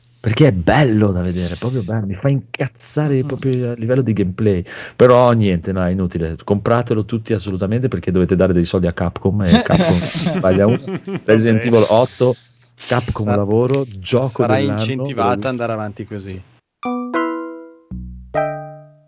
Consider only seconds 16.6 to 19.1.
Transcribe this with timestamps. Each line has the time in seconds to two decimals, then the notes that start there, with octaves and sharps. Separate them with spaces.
16.83 B3 D6
17.14 E4 B4 E5 C6 F6
17.91 B1
18.34 D3 D#5 E5 G5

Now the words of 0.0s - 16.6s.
Perché è bello da vedere, proprio bello, mi fa incazzare proprio a livello di gameplay. Però niente, no, è inutile, compratelo tutti assolutamente perché dovete dare dei soldi a Capcom e Capcom sbaglia uno. Resident. Evil 8 Capcom Sa- lavoro, gioco Sarà dell'anno, incentivata ad lo- andare avanti così.